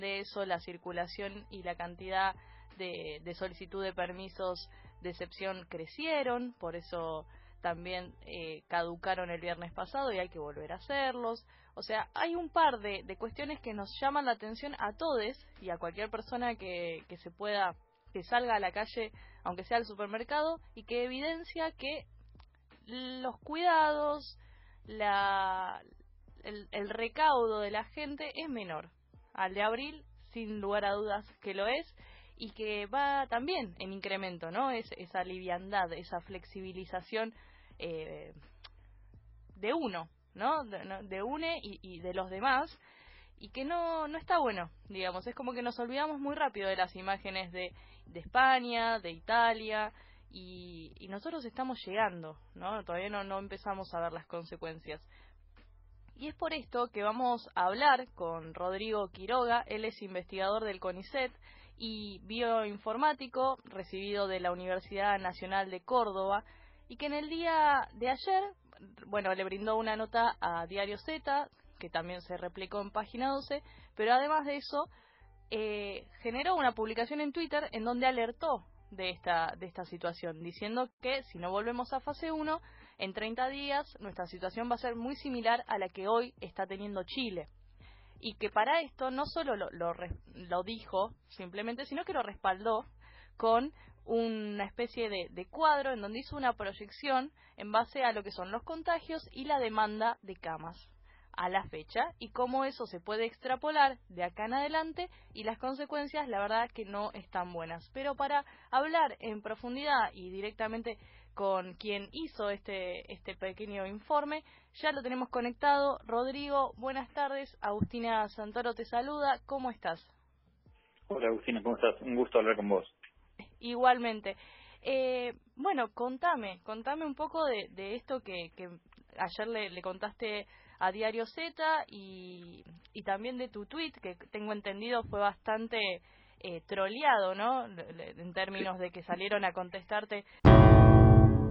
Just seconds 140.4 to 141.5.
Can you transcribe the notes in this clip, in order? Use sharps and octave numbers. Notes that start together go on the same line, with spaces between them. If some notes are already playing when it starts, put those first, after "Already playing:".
F#1 B1 A2